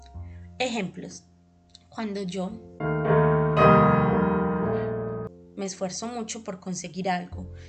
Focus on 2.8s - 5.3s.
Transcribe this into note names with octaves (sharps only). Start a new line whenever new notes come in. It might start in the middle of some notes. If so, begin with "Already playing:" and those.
Already playing: D#2 D#3 A3 D#4 F5
D#2 D#3 A3 D#4
F1 D#2 D#3 G3 A#3 D#5 D#6
F1 D#2 D#3 G3 A#3
A#1 A#2 A3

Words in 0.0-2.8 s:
Ejemplos. Cuando yo